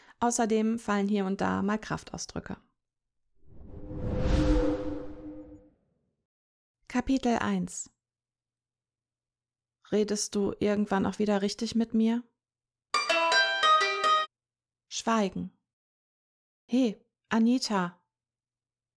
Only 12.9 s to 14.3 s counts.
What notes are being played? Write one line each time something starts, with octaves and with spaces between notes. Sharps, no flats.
D6
E4
G5
D#5
G4
D#5